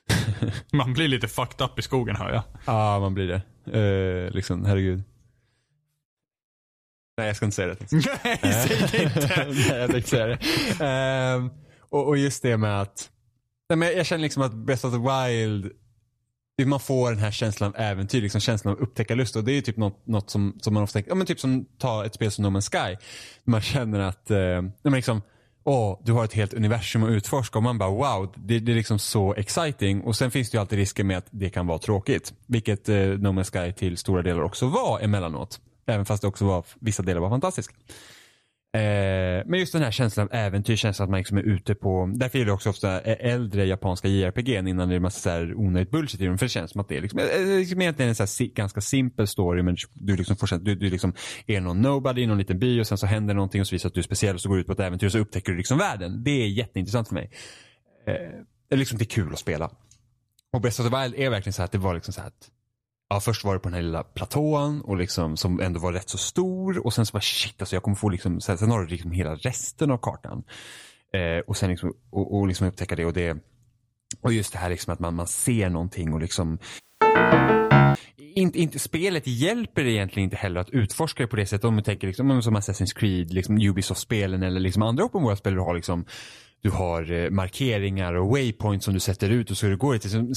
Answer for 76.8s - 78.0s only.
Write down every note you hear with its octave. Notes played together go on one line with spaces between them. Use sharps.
A4
A#1
C2
A3
C#2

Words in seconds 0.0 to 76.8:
Man blir lite fucked up i skogen hör jag. Ja, man blir det. Eh, liksom, herregud. Nej, jag ska inte säga det. Nej, säg det inte. Nej, jag tänkte säga det. Ehm, och, och just det med att, nej, men jag känner liksom att Breath of the Wild, man får den här känslan av äventyr, liksom känslan av upptäckarlust. Och det är ju typ något, något som, som man ofta tänker, ja men typ som ta ett spel som No Man's Sky. Man känner att, eh, men liksom, åh, du har ett helt universum att utforska och man bara wow, det, det är liksom så exciting. Och sen finns det ju alltid risker med att det kan vara tråkigt. Vilket eh, No Man's Sky till stora delar också var emellanåt. Även fast det också var, vissa delar var fantastiska. Eh, men just den här känslan av äventyr, känslan att man liksom är ute på, därför gillar jag också ofta äldre japanska JRPG innan det är massa så här onödigt bullshit i dem. För det känns som att det är liksom, eh, eh, liksom egentligen en så här si, ganska simpel story men du liksom får du, du liksom är någon nobody i någon liten by och sen så händer någonting och så visar att du är speciell och så går du ut på ett äventyr och så upptäcker du liksom världen. Det är jätteintressant för mig. Eh, det är liksom det är kul att spela. Och Best of the Wild är verkligen så här att det var liksom så här att Ja, först var det på den här lilla platån och liksom, som ändå var rätt så stor och sen så bara shit, alltså jag kommer få liksom, sen, sen har du liksom hela resten av kartan. Eh, och sen liksom, och, och liksom upptäcka det och det och just det här liksom att man, man ser någonting och liksom